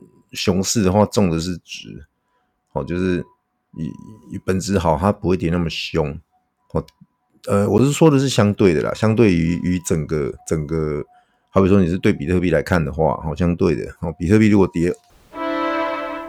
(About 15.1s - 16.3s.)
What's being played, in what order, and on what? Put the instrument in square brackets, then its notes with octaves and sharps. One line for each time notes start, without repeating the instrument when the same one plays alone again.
[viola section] D4 E4 C5